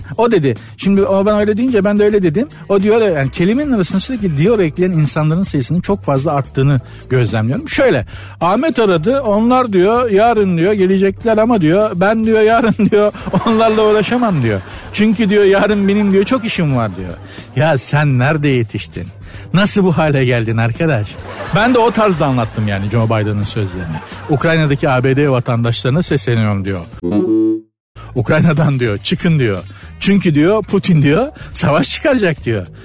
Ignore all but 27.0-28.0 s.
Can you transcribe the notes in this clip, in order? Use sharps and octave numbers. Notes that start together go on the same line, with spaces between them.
F2
G#2
F#3
A2